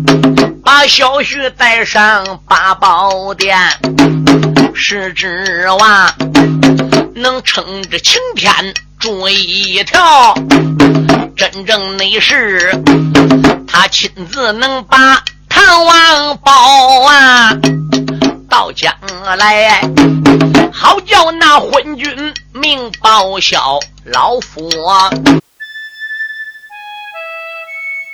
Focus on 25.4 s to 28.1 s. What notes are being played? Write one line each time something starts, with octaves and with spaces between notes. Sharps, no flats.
A6
G#5
E5
C#7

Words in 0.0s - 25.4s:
把小婿带上八宝殿，是指望能撑着晴天住一条。真正内是他亲自能把唐王保啊，到将来好叫那昏君命报销，老夫